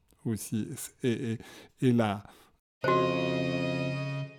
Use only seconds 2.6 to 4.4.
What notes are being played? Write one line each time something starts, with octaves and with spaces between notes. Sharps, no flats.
F2 C#3 F#4 C5 D#5